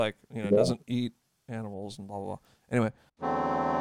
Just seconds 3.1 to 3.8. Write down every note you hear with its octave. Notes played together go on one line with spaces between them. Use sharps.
E2 D3 F#3 A3 C4